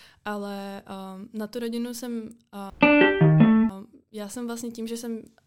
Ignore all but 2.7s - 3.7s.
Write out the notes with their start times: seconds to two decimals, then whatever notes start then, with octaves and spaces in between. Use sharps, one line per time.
2.83 D4
3.01 G4
3.21 D#3
3.40 A3